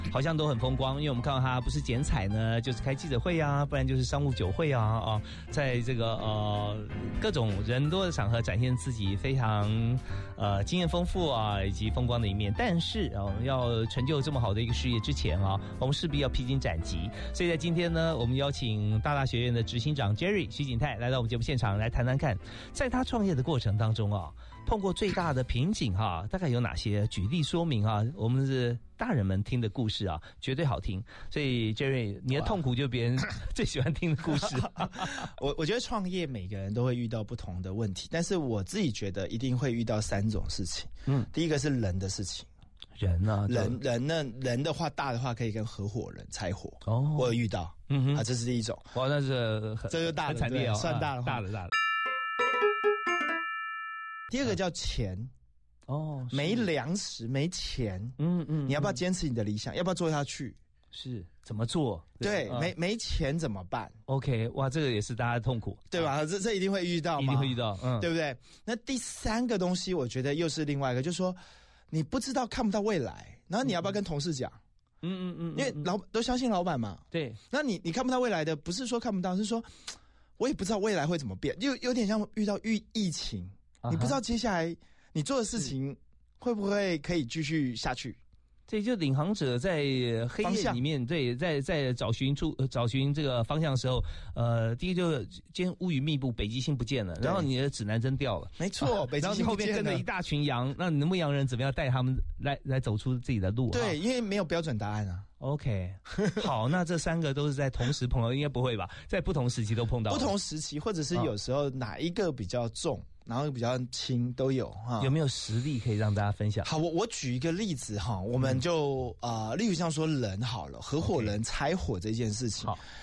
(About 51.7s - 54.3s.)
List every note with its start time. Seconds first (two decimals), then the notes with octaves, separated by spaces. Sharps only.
51.72 E6 A6 D7 F7
52.06 C5
52.39 B4 E6 A6 D7 F7
52.47 C5
52.53 B4
52.61 G#4
52.84 G#4
53.06 F4 E6 A6 D7 F7
53.20 D4
53.28 E4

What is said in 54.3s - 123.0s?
第二个叫钱，哦，没粮食没钱，嗯嗯，你要不要嗯坚持你的理想？要不要做下去？是怎么做？对，啊没没钱怎么办？OK，哇，这个也是大家的痛苦，对吧？这这一定会遇到一，定会遇到，嗯，对不对？那第三个东西，我觉得又是另外一个，就是说你不知道看不到未来，然后你要不要跟同事讲？嗯嗯嗯，因为老都相信老板嘛。对，那你你看不到未来的，不是说看不到，是说我也不知道未来会怎么变，又有点像遇到疫疫情，啊你不知道接下来你做的事情会不会可以继续下去。这就领航者在黑夜里面，对，在在找寻出呃找寻这个方向的时候，呃，第一个就是今天乌云密布，北极星不见了，然后你的指南针掉了。没错，北极然后你星不见了后面跟着一。大群羊，那你的牧羊人怎么样带他们来来走出自己的路？对，因为没有标准答案啊，，OK，好，那这三个都是在同时碰到，应该不会吧？在不同时期都碰到，不同时期或者是啊有时候哪一个比较重，然后比较轻都有哈。有没有实例可以让大家分享？好，我我举一个例子哈，我们就啊、呃例如像说人好了，合伙人拆伙这件事情，好。